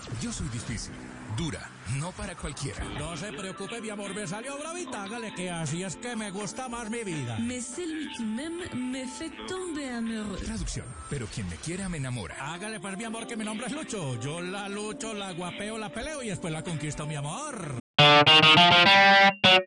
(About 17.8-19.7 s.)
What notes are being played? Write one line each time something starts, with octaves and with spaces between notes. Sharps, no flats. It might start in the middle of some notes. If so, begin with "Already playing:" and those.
D3
D#3
D#3
F3
F3
G3
F#3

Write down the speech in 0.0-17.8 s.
Yo soy difícil, dura, no para cualquiera. No se preocupe, mi amor, me salió bravita, hágale que así es que me gusta más mi vida. Mais celui qui m'aime me fait tomber amoureux. Traducción. Pero quien me quiera me enamora. Hágale pues, mi amor, que mi nombre es Lucho. Yo la lucho, la guapeo, la peleo y después la conquisto, mi amor.